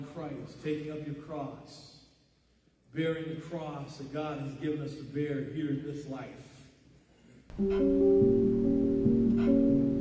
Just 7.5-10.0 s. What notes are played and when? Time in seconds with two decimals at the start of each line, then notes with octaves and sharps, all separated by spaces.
7.58 G3
7.79 C#4
8.00 G4
8.21 A#2
8.42 G3
8.64 C#4
8.84 G4
9.05 A#2
9.25 G3
9.47 C#4
9.68 C#3